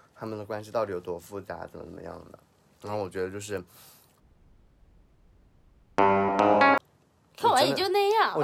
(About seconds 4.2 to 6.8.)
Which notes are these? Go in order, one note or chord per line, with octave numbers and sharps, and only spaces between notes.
G2
G#2
C#4